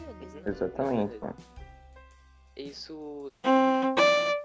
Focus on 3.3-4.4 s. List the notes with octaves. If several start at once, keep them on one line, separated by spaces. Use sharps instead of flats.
C4
D5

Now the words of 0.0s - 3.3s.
eles, né? Exatamente. né? Isso